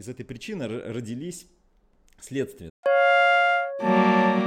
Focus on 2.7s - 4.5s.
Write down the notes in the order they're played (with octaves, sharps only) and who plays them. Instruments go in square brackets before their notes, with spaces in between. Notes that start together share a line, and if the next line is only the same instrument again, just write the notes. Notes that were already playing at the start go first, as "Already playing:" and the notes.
[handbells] C#5 [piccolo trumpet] F5
[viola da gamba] F#3 G3 A#3 [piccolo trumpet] A5